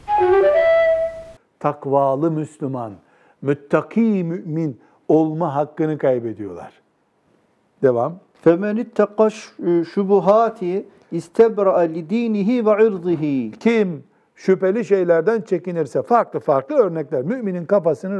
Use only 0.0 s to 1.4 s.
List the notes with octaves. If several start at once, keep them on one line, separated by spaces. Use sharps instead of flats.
G#5
F#4
G4
D5
E5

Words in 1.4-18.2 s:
takvalı Müslüman, müttaki mümin olma hakkını kaybediyorlar. Devam. فَمَنِ اتَّقَ şubuhati istebra li dinihi ve irdihi. Kim şüpheli şeylerden çekinirse, farklı farklı örnekler, müminin kafasını